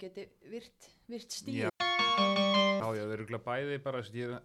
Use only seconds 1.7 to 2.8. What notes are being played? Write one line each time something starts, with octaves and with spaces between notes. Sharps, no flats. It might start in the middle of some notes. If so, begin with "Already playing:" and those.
F4 C#6
A#3 C#6
G3 C#6
G3 C#6
G3 C6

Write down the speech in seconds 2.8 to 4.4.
já, það eru örugglega bæði bara,